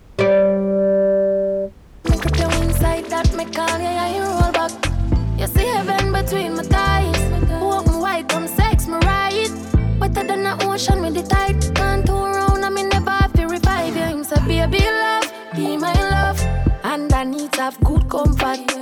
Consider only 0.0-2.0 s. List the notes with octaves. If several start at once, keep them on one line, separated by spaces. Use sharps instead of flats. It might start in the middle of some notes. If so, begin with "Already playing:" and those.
G3 D5